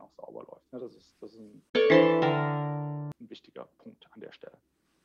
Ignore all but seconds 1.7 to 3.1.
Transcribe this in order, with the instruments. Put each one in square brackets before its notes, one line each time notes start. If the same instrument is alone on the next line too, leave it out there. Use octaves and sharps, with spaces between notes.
[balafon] A4 B4 [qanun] C#5 D5 C#6
[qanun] E3 A5 C6 [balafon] D4 E4 C5
[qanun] D3 A#4 [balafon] G5